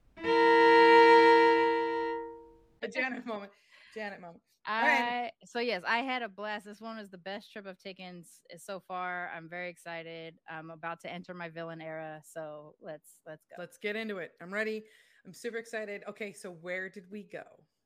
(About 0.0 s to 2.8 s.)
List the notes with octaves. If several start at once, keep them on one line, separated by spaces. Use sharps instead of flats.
E4 A#4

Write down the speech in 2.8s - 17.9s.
a Janet moment. Janet moment. I so yes, I had a blast. This one was the best trip I've taken so far. I'm very excited. I'm about to enter my villain era, so let's let's go. Let's get into it. I'm ready. I'm super excited. Okay, so where did we go?